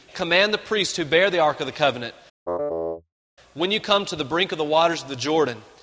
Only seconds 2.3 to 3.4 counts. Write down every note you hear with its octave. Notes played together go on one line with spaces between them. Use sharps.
F2
D3
E2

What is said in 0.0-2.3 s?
command the priests who bear the ark of the covenant,